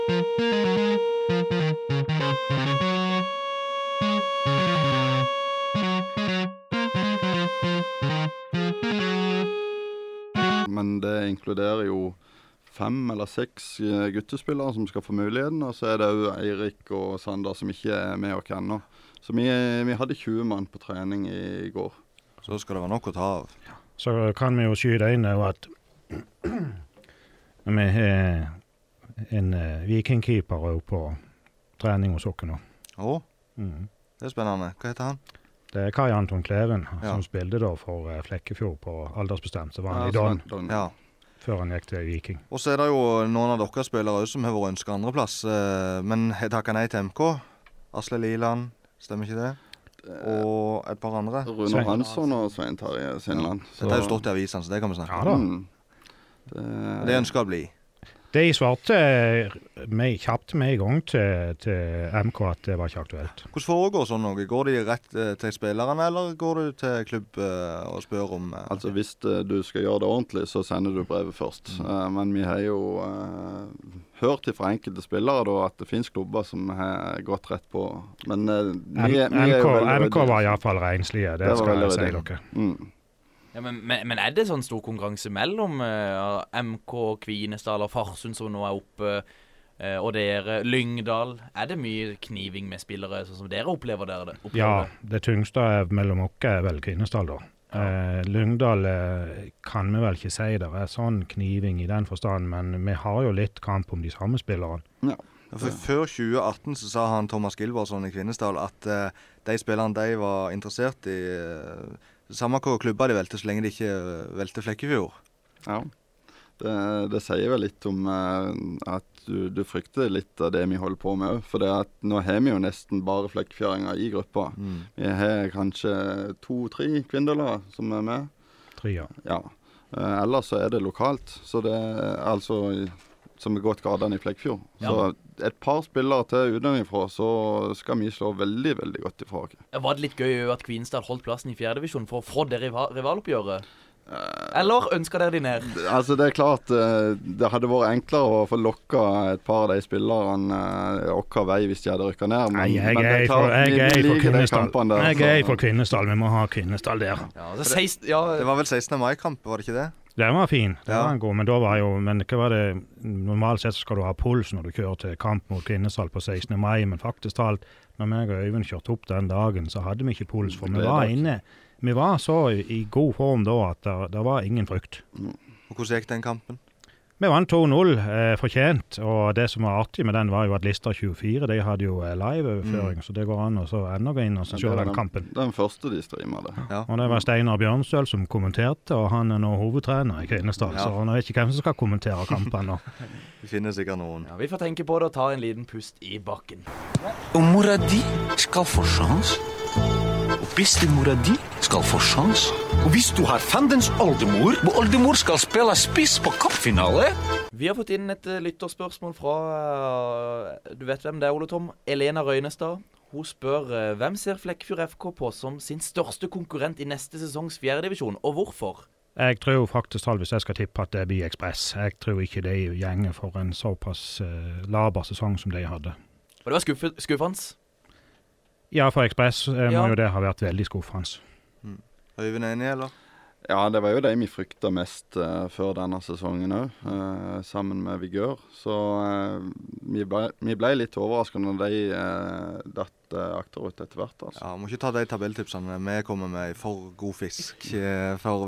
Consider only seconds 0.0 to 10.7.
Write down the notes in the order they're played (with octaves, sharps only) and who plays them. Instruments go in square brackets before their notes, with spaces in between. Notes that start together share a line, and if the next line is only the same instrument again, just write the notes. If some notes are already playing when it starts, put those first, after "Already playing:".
Already playing: [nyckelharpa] A#4
[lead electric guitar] F3
A#3
G#3
F#3
G#3
F3
F3
D#3
C#3
D#3
[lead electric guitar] C#3 [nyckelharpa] C5
[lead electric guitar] C#3
C3
[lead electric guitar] C#3 [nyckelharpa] C#5
[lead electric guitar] F#3
[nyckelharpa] C#5
[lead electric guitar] G#3
C#3
F#3
F3
D#3
C#3
C3
G#3
F#3
G#3
F#3
[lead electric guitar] A#3 [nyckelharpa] C5
[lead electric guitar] F#3
G#3
F#3
F3
F3
C#3
D#3
[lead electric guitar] F3 [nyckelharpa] G#4
[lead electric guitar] A#3
G#3
F#3
[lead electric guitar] G#3 [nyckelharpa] F#4
[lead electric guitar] F#3
G#3